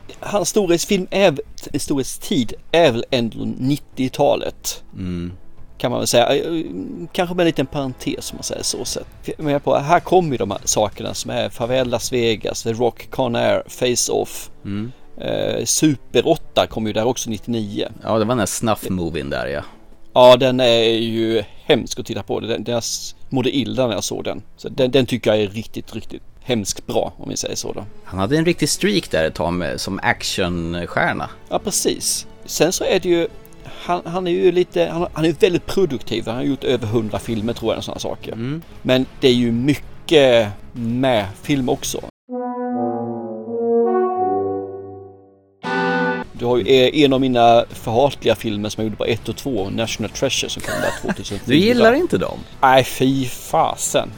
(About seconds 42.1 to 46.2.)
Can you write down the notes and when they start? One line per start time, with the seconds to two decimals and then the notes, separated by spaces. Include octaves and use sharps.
42.31 B3
42.74 A#2
43.09 A2
43.46 A#3
43.84 F#4
44.18 G2
45.64 F3 B3 C4 G4 B4 G5 A5